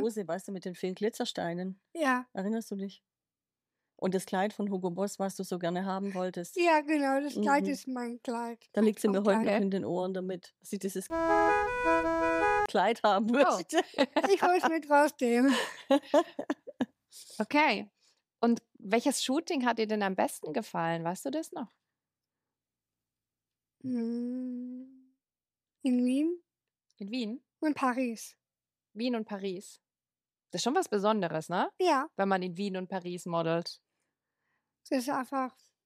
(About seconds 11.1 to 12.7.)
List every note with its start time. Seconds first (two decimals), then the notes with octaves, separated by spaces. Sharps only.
11.11 E4
11.29 G#4
11.47 B4
11.66 B4
11.85 E4
12.03 E4
12.21 B4
12.41 G#4